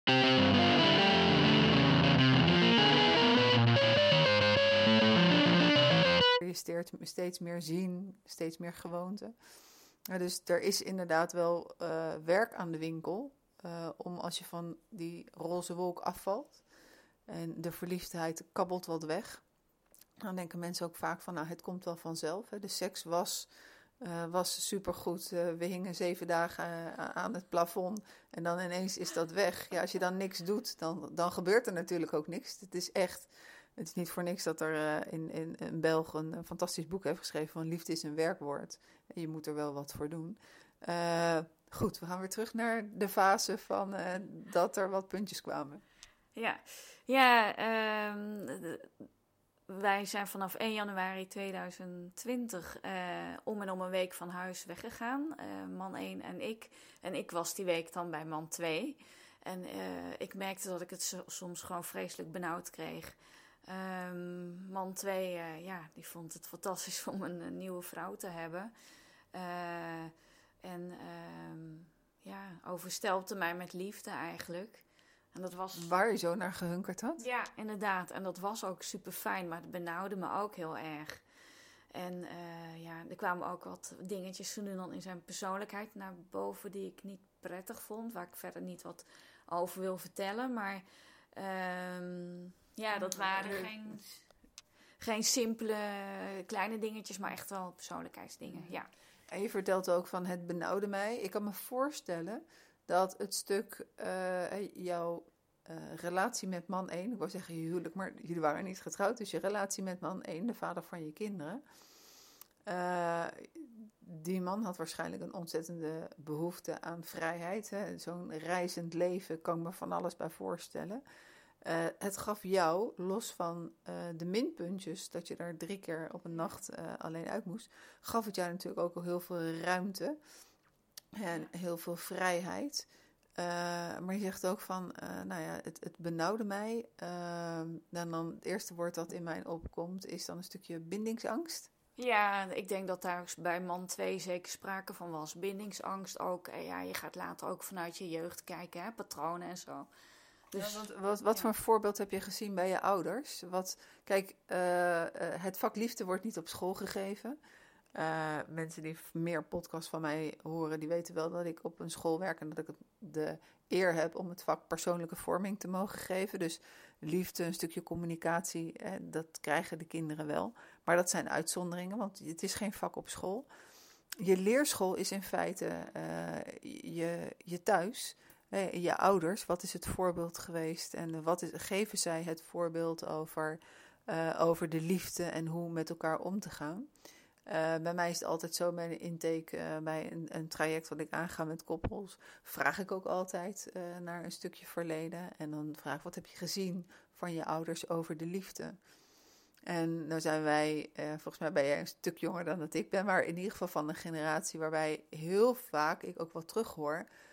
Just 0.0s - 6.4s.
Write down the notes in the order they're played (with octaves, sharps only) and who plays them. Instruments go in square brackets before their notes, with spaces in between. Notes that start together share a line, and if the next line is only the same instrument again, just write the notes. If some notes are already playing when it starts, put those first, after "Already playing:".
[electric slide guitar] C4 G4
C4
G2
B3
F4
D3
G3 E4
A3 G4
F2
D3
A3
E2
C#3
E2
C#3
C3
E2
F3
A#3
D3 G#4
B3
G#4
E4
A#4
B3
A#2 B4
A#2
A#2
C#5
A#2
G#2 D5
D#3 C#5
G#2 C5
G#2 C5
G#2 C#5
G#2
A3
A3
F3
D4
F3
D4
C3 D5
E3 C#5
F2 C5
B4